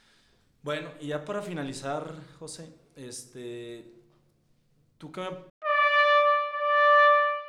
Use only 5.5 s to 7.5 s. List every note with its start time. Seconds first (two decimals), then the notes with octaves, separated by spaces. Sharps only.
5.64 D5
6.54 D5